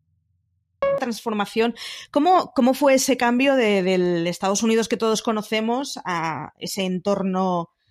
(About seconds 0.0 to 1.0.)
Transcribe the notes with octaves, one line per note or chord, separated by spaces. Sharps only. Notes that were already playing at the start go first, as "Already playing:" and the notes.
C#5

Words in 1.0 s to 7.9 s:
transformación. ¿Cómo, ¿Cómo, fue ese cambio del Estados Unidos que todos conocemos a ese entorno